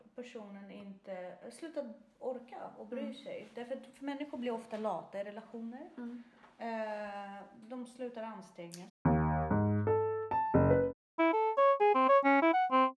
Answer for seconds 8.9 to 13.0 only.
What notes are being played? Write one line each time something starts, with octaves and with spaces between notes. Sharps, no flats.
D#2
G#2
A4
A5
F#1
B4
E4
A4
C#5
G#4
C4
C#5
C#4
E4
F#5
C4